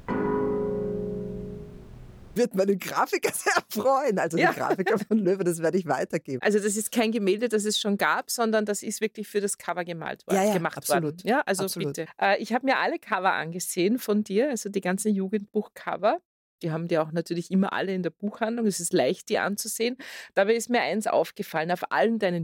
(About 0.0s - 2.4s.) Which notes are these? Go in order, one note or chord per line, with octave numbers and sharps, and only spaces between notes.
B1 D#3 F#3 G#3 C4 B5